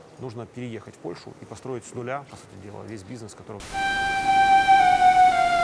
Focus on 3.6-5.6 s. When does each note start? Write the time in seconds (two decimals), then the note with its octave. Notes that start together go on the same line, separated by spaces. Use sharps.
3.75 G5
4.27 G5
4.80 F#5
5.32 F5